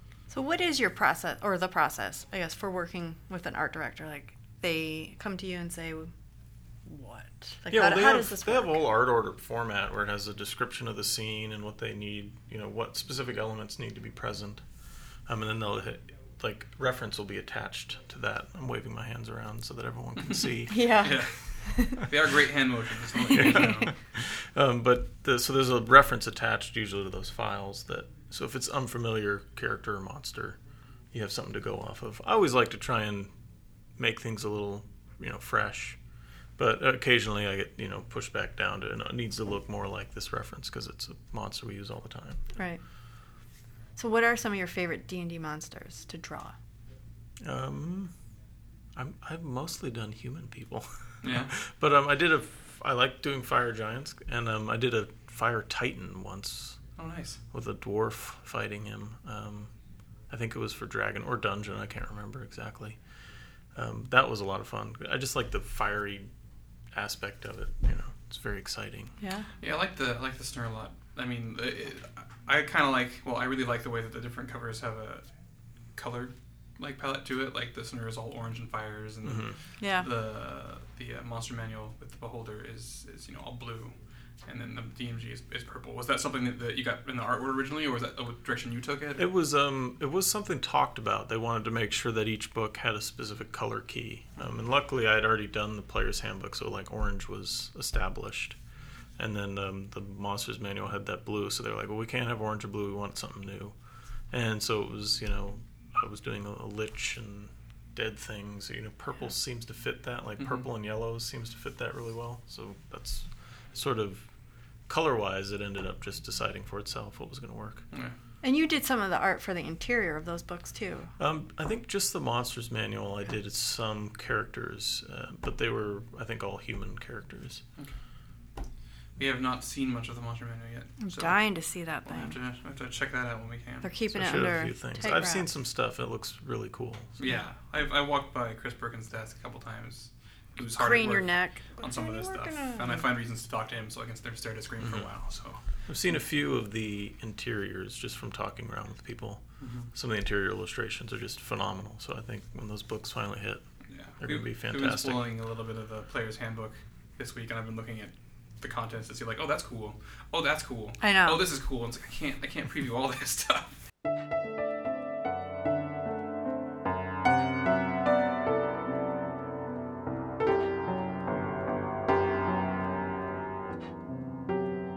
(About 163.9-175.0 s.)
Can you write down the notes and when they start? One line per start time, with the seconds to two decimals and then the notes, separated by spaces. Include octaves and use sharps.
164.04 D3 E5
164.31 E5
164.44 A3
164.58 D5
164.85 C4 E5
165.25 F#2 F#5
165.65 D3 E5
166.06 A3
166.45 C4
166.85 F#2
167.25 C3 F#5
167.66 F#3 E5
168.06 B3 D5
168.47 C2 A4
168.87 C3
169.27 F#3
169.67 B3
170.07 C2
170.40 A4
170.47 F#2 G4
170.88 F#3
171.27 G1
171.67 G1
172.08 F#2 G4
172.48 F#3
172.88 G1
173.28 G1
173.69 E2
174.08 C3
174.49 F#3 G4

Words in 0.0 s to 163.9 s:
So what is your process, or the process, I guess, for working with an art director? Like they come to you and say, "What? Like yeah, how, well, they how have does this they work?" have a whole art order format where it has a description of the scene and what they need, you know, what specific elements need to be present, um, and then they'll hit, like reference will be attached to that. I'm waving my hands around so that everyone can see. yeah. Yeah. they are great hand motions. just to let you know. um, but the, so there's a reference attached usually to those files that so if it's unfamiliar character or monster you have something to go off of i always like to try and make things a little you know fresh but occasionally i get you know pushed back down to it needs to look more like this reference because it's a monster we use all the time Right. So what are some of your favorite D and D monsters to draw? um, I'm, i've mostly done human people Yeah. but um, i did a i like doing fire giants and um, i did a fire titan once Oh, nice. with a dwarf fighting him. Um, I think it was for Dragon or Dungeon. I can't remember exactly. Um, that was a lot of fun. I just like the fiery aspect of it. You know, it's very exciting. Yeah. Yeah, I like the I like the snare a lot. I mean, it, I kind of like. Well, I really like the way that the different covers have a colored like palette to it. Like the snare is all orange and fires, and Mhm. Yeah. the the uh, monster manual with the beholder is is you know all blue, and then the DMG is, is purple. Was that something that, that you got in the artwork originally, or was that the direction you took it? It was um, it was something talked about. They wanted to make sure that each book had a specific color key, um, and luckily I had already done the player's handbook, so like orange was established, and then um, the monsters manual had that blue. So they're like, well, we can't have orange or blue. We want something new, and so it was you know I was doing a, a lich and dead things. You know, purple seems to fit that. Like Mhm. purple and yellow seems to fit that really well. So that's sort of color wise, it ended up just deciding for itself what was going to work. Yeah. And you did some of the art for the interior of those books too. Um, I think just the monsters manual. I did some characters, uh, but they were, I think, all human characters. We have not seen much of the monster manual yet. I'm so dying to see that We'll have thing. to, we'll have to check that out when we can. They're keeping So it under a few things. tight I've seen some stuff. It looks really cool. So- Yeah, I've, I walked by Chris Perkins' desk a couple times. It was hard Crane at your work neck. on some of this stuff, on? and I find reasons to talk to him so I can stare stare at his screen for a Mhm. while. So I've seen a few of the interiors just from talking around with people. Some of the interior illustrations are just phenomenal. So I think when those books finally hit, yeah, They're gonna be fantastic. We've been fantastic. exploring a little bit of the player's handbook this week, and I've been looking at the contents to see like, oh, that's cool. Oh, that's cool. I know. Oh, this is cool. And it's like I can't I can't preview all this stuff.